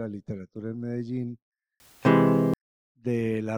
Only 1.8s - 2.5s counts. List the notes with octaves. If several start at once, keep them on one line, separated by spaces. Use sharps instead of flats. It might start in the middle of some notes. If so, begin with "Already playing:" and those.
C3 E3 G#3